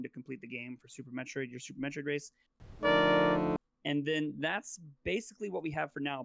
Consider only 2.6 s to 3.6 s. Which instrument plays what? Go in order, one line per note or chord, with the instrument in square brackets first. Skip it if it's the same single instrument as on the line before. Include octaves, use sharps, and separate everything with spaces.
[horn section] D3 F3 A3 D#4 A#4 D5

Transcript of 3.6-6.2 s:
And then that's basically what we have for now.